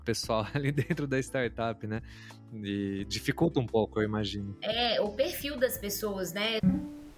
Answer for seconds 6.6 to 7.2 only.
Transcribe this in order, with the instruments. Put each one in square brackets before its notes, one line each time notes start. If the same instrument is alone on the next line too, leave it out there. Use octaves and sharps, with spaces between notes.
[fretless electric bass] F#3
C4
D4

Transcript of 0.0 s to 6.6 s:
pessoal ali dentro da startup, né? E dificulta um pouco, eu imagino. É, o perfil das pessoas, né?